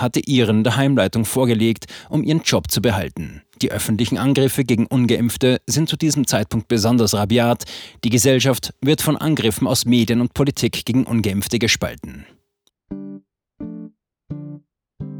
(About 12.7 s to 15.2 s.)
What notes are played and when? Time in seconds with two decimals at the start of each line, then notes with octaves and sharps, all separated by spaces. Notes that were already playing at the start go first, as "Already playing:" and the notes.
12.91 D3 G3 D4
13.60 F3 A3 D4
14.30 D3 F3 D4
15.00 D3 G3 C4